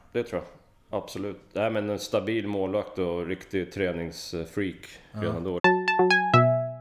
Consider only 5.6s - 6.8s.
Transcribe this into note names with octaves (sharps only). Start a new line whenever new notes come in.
F#3 A5
A5
F#3
G#5
B2 E5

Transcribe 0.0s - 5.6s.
Det tror jag. Absolut. Nej, men en stabil målvakt och riktig träningsfreak redan då.